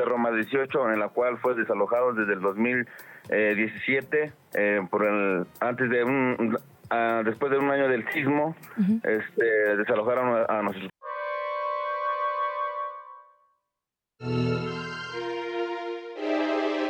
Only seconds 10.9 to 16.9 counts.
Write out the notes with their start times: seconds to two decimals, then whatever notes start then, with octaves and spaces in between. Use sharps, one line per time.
11.03 B4 C5 D5 C#6
14.18 E2 B2 A4 E6 F6
14.61 C6 F6 G6
15.08 F4 A#4
16.13 D#4 G4 G#4 C5 D5 E5